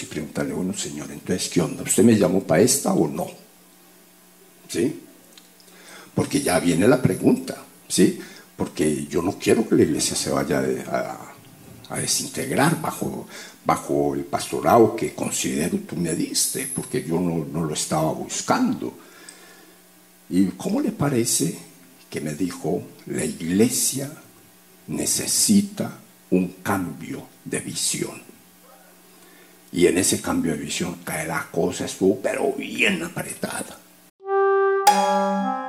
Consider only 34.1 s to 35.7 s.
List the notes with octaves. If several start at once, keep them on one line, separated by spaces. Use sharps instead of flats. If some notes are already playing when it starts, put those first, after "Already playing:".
G4
G3 G#5
C4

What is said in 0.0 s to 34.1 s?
y preguntarle, bueno, Señor, entonces, ¿qué onda? ¿Usted me llamó para esta o no? ¿Sí? Porque ya viene la pregunta, ¿sí? Porque yo no quiero que la iglesia se vaya a, desintegrar bajo, bajo el pastorado que considero tú me diste, porque yo no, no lo estaba buscando. ¿Y cómo le parece que me dijo, la iglesia necesita un cambio de visión? Y en ese cambio de visión caerá cosa estuvo pero bien apretada.